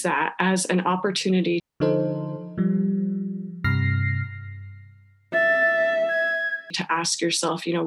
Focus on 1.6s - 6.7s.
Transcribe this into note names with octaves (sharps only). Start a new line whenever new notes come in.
D3 F3 D#4 A4 C5
F3 G3
G2 C3 F6 A#6 C7
E5 A6
G#6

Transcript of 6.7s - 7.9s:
to ask yourself, you know,